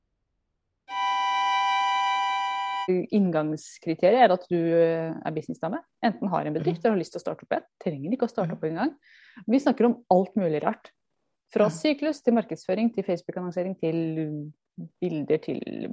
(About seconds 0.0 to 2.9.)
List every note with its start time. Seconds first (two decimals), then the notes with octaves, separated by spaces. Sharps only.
0.92 G5 B5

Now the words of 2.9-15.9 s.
inngangskriteriet er at du eh, er businessdame. Enten har en bedrift eller har lyst til å starte opp en. Trenger ikke å starte opp engang. Vi snakker om alt mulig rart. Fra Ja. syklus til markedsføring til Facebook-annonsering til bilder til